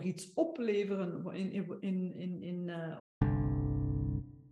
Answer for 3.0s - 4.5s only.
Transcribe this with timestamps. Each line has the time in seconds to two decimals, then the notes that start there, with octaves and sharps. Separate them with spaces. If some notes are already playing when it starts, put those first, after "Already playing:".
3.22 G1 C2 D3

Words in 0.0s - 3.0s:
iets opleveren, in, in, in, in, uh,